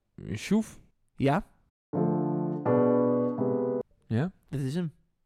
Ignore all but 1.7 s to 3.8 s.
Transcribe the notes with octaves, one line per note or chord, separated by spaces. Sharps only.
D3 F3 A3
B2 B3 D4 G#4
C3 G#3 B3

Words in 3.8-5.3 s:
Ja. dit is hem.